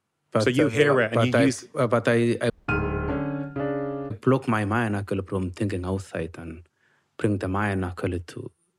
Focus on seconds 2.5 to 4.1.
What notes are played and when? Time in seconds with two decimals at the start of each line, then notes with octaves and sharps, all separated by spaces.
2.68 D1 G#2 F6 D#7
3.08 D3 C#4
3.56 C#3 D4